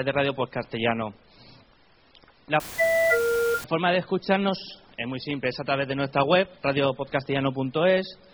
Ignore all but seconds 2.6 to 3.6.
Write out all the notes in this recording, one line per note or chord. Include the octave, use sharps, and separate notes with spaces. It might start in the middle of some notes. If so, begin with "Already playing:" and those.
E5
A#4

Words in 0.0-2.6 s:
de Radio Podcastellano. La